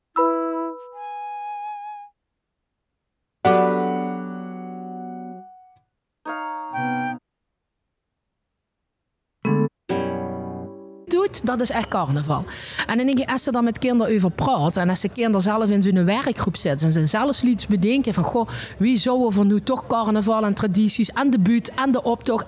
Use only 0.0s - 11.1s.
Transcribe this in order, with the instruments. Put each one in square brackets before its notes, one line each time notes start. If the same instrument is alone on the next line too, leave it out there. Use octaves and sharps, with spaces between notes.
[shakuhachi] E4 [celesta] B4 B5 E6
[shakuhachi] G#5
[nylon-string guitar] F#3 G4 A4 [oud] B3 D4 D5 [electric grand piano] F#5 D6
[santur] D#4 C#5 F5
[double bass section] C3 B3 [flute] G5
[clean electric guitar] D3 G#3 A3 [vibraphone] B3 A4
[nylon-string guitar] F#2 B2 [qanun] G3 C#4 E4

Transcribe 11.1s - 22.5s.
doet, dat is echt carnaval. En dan denk je, als ze dan met kinderen over praat... en als ze kinderen zelf in zo'n werkgroep zitten... en ze zelfs iets bedenken van... goh, wie zou er voor nu toch carnaval en tradities... en de buurt, en de optocht,